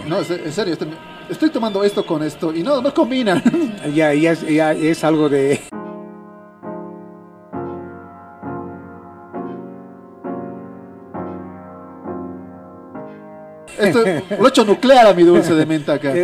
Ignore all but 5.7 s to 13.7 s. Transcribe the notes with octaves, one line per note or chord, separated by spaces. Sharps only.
F3 G#3 D#4
F3 G#3 D#4
F#2 C#3 F3 A#3 F4
F#2 C#3 F3 A#3 F4
C3 F#3 A#3 C#4 F4
C3 F#3 A#3 C#4 F4
F#2 D#3 F#3 C4 F4
F#2 D#3 F#3 C4 F4
D#3 G#3 D#4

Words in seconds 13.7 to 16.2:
Esto, lo he hecho nuclear a mi dulce de menta acá.